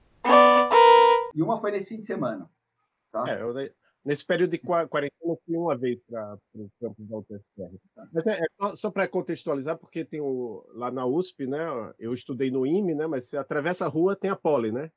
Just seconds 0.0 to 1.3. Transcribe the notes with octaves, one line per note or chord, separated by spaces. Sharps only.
B3 D5
A#4 B4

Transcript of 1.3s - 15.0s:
E uma foi nesse fim de semana. Tá? É, eu, Nesse período de quarentena, eu fui uma vez para o campus da UTFR. Mas é, é só para contextualizar, porque tem o, lá na USP, né? Eu estudei no IME, né? Mas você atravessa a rua, tem a Poli, né?